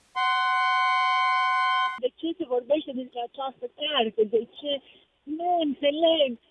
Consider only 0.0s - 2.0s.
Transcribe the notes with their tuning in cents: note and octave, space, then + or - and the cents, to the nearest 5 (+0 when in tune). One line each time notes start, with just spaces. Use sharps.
F#5 +15 C6 -5